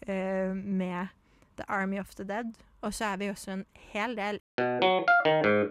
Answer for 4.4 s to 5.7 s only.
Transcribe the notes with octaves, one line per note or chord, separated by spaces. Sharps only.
B2
F#3
F5
D#3
G#2